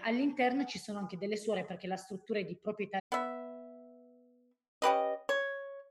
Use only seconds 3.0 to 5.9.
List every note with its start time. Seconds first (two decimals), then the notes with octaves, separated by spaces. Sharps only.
3.12 B3 E5
4.82 C#4 G4 B4 D#5
5.29 C#5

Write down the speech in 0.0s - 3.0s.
all'interno ci sono anche delle suore perché la struttura è di proprietà